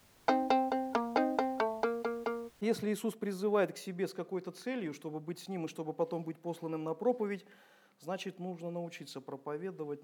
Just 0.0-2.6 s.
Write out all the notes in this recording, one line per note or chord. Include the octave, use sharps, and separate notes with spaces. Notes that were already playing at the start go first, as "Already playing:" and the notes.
C4 D#4
C4
C4
A#3
C4 D#4
C4
A3
A#3
A#3
A#3